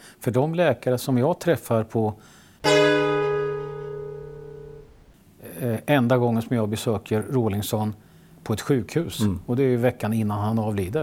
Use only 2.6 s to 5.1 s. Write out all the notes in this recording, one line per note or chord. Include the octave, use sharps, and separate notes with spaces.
D3 G#4 B4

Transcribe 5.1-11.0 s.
eh, enda gången som jag besöker Rawlinson på ett sjukhus Mm. och det är ju veckan innan han avlider.